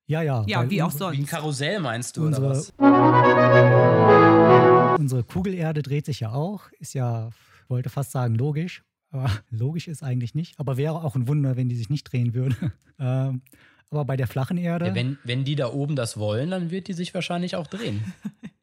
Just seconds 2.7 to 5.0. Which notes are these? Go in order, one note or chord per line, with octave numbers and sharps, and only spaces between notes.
B2 C#4
F#4
B2
D#4
B2 B4
B2 C#5
B2 D#5
B2 C#5
A2
E3
A2
E3 G#4
A2
E3
B2 F#4
B2
B2